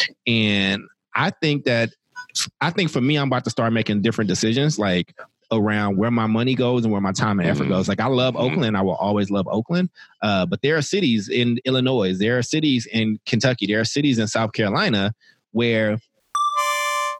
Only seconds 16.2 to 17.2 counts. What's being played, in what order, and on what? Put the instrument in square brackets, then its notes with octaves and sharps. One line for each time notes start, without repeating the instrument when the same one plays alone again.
[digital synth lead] D6
[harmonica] D5 C6